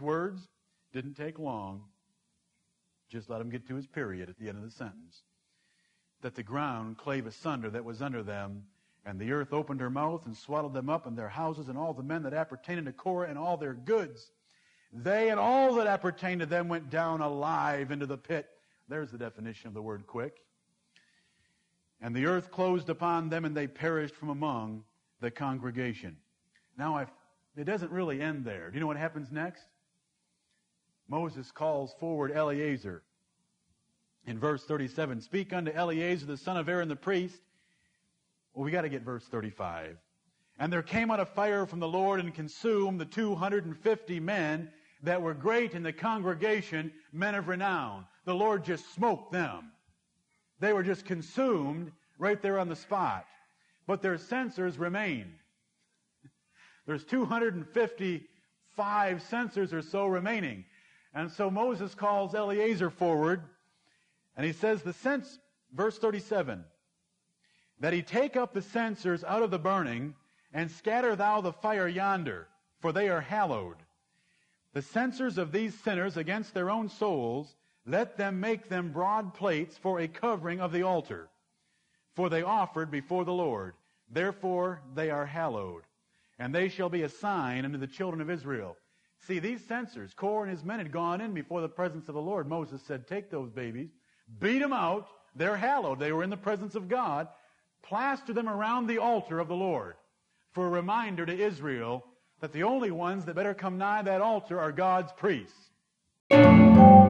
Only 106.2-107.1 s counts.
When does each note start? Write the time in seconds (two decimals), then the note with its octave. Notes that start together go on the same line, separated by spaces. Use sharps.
106.31 A#2 D4 C#5
106.43 F2 A3
106.75 G2 C5 G5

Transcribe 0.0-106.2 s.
words, didn't take long, just let him get to his period at the end of the sentence that the ground clave asunder that was under them, and the earth opened her mouth and swallowed them up and their houses and all the men that appertained to Korah and all their goods. They and all that appertained to them went down alive into the pit. There's the definition of the word quick. And the earth closed upon them and they perished from among the congregation. Now, I've, it doesn't really end there. Do you know what happens next? Moses calls forward Eleazar in verse 37, speak unto Eleazar the son of Aaron the priest. Well, we got to get verse 35. And there came out a fire from the Lord and consumed the 250 men that were great in the congregation, men of renown. The Lord just smoked them. They were just consumed right there on the spot. But their censers remained. There's 255 censers or so remaining. And so Moses calls Eleazar forward and he says the sense, verse 37, that he take up the censers out of the burning and scatter thou the fire yonder, for they are hallowed. The censers of these sinners against their own souls, let them make them broad plates for a covering of the altar. For they offered before the Lord. Therefore they are hallowed. And they shall be a sign unto the children of Israel. See, these censers, Korah and his men had gone in before the presence of the Lord. Moses said, take those babies beat them out. They're hallowed. They were in the presence of God. Plaster them around the altar of the Lord for a reminder to Israel that the only ones that better come nigh that altar are God's priests.